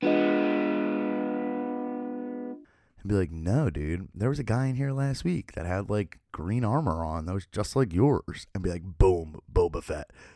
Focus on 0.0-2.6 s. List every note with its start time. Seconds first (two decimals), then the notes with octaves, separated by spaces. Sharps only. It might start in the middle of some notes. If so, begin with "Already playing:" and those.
0.03 G#3 B3 D4 F4 D#5